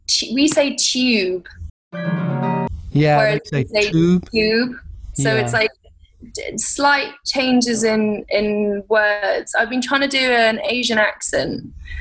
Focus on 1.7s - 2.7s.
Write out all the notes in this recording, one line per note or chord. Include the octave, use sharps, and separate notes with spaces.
F3 D5 G6 G#6 B6
D#3 F3 G#3
C#3 F#3 G#3 C#4
F3 G#3 A#3
G4 D#5 A#5 A#6 D#7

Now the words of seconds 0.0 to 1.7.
we say tube,